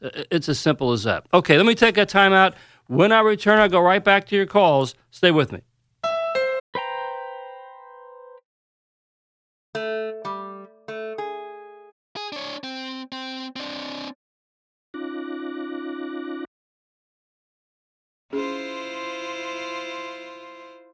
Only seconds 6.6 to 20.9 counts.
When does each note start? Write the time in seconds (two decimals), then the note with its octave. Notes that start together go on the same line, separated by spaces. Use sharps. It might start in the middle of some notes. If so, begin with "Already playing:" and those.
6.75 B4 C5 G5 A#5
9.75 A3
10.25 G3
10.88 A3
11.18 G#4
12.17 G#4
12.32 D4 C#5
12.64 C4
13.12 C4
13.56 C4 D4
14.94 C#4 D#4 F4 D6 F#6 A#6
18.33 C#4 E4 F4 G#4 C5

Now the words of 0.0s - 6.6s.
It's as simple as that. Okay, let me take a timeout. When I return, I'll go right back to your calls. Stay with me.